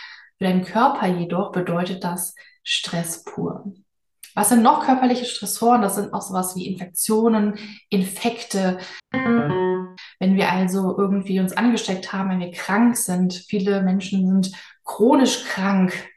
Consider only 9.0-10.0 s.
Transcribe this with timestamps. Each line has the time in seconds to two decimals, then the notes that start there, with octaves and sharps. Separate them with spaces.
9.14 C4
9.26 A#3
9.38 D3
9.50 F#3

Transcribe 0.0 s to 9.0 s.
Für deinen Körper jedoch bedeutet das Stress pur. Was sind noch körperliche Stressoren? Das sind auch sowas wie Infektionen, Infekte.